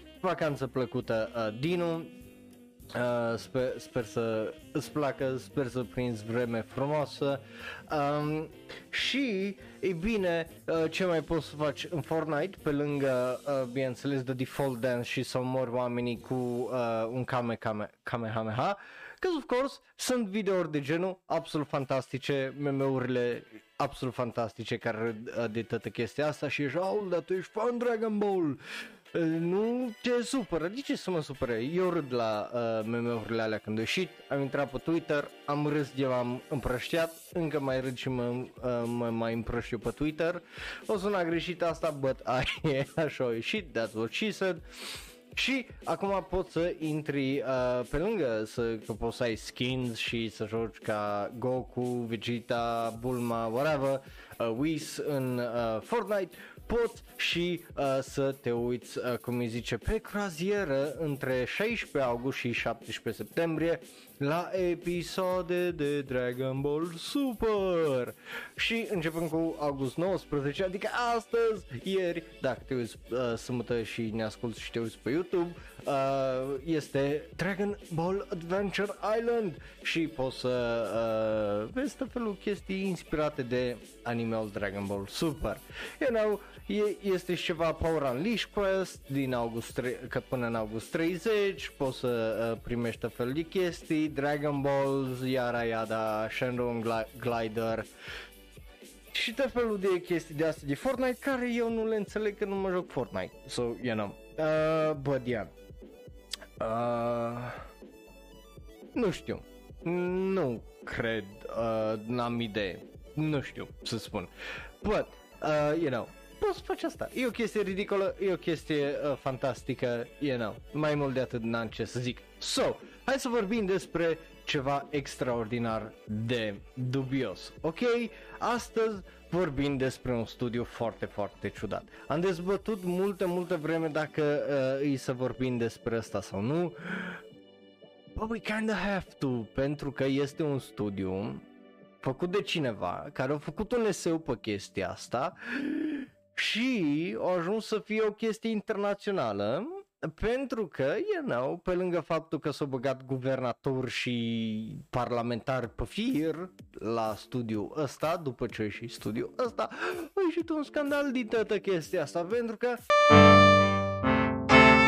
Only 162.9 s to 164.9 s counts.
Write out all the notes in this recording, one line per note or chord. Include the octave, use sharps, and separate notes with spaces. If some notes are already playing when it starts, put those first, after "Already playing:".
Already playing: D5
G2 D3 A3
G2 G3
D2 C3 A3
D2 C3 A3 A4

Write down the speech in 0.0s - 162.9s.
Vacanță plăcută uh, Dinu, Uh, sper, sper să îți placă, sper să prinzi vreme frumoasă. Um, și, e bine, uh, ce mai poți să faci? În Fortnite pe lângă, uh, bineînțeles, The Default Dance și să omori oamenii cu uh, un kame, kame, kamehameha Because of course sunt videouri de genul absolut fantastice, meme-urile absolut fantastice care uh, de toată chestia asta și ești, aul, dar tu ești fan Dragon Ball nu te supără, de ce să mă supără? Eu râd la uh, meme-urile alea când ieșit, am intrat pe Twitter, am râs de m-am împrăștiat, încă mai râd și mă, uh, mă mai împrăștiu pe Twitter. O suna greșit asta, but ai, așa a ieșit, that's what she said. Și acum poți să intri uh, pe lângă să că poți să ai skins și să joci ca Goku, Vegeta, Bulma, whatever, uh, Whis în uh, Fortnite poți și uh, să te uiți, uh, cum îi zice, pe croazieră între 16 august și 17 septembrie la episoade de Dragon Ball Super. Și începem cu august 19, adică astăzi, ieri, dacă te uiți uh, sâmbătă și ne asculti și te uiți pe YouTube, uh, este Dragon Ball Adventure Island și poți să uh, vezi tot felul chestii inspirate de animeul Dragon Ball Super. You know, e, este și ceva Power Unleashed Quest din august 3, că până în august 30 poți să uh, primești tot felul de chestii, Dragon Balls, Yara Yada, Shenron Glider și tot felul de chestii de astea de Fortnite care eu nu le înțeleg că nu mă joc Fortnite. So, you know. Uh, but yeah. Uh, nu știu. Nu cred, uh, n-am idee. Nu știu să spun. But, uh, you know, poți să faci asta. E o chestie ridicolă, e o chestie uh, fantastică, you know. Mai mult de atât n-am ce să zic. So, hai să vorbim despre ceva extraordinar de dubios. Ok? Astăzi vorbim despre un studiu foarte, foarte ciudat. Am dezbătut multe, multe vreme dacă uh, îi să vorbim despre asta sau nu. But we kinda have to, pentru că este un studiu făcut de cineva care a făcut un eseu pe chestia asta și a ajuns să fie o chestie internațională pentru că, you know, pe lângă faptul că s-au băgat guvernator și parlamentar pe fir la studiu ăsta, după ce și studiu ăsta, a ieșit un scandal din toată chestia asta, pentru că